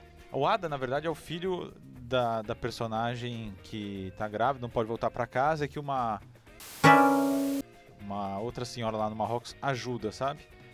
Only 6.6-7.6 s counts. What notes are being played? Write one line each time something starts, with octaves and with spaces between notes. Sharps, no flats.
C#4 A#4 B4 D5 E5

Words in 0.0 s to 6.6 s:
O Ada, na verdade, é o filho da, da personagem que tá grávida, não pode voltar para casa, e que uma,